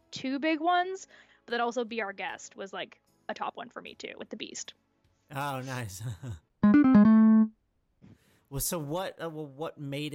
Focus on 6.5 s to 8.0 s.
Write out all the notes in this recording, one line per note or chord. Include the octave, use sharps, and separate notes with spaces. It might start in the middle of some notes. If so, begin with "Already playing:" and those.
G#3
D4
C4
G#3
A3